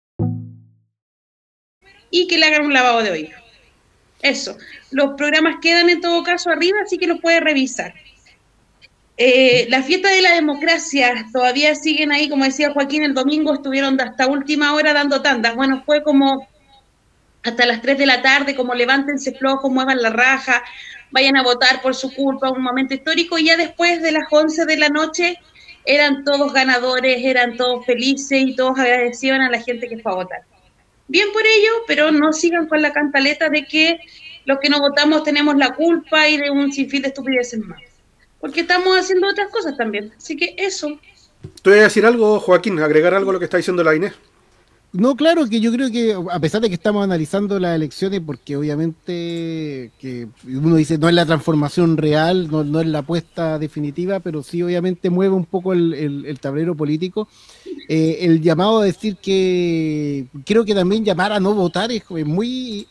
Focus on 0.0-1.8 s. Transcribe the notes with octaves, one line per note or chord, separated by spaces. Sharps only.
A2 E3 B3